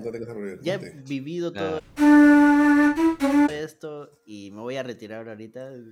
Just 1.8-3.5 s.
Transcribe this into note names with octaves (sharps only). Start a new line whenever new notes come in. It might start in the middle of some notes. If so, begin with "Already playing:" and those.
D4
E4
C#4
D4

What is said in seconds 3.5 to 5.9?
esto y me voy a retirar ahorita.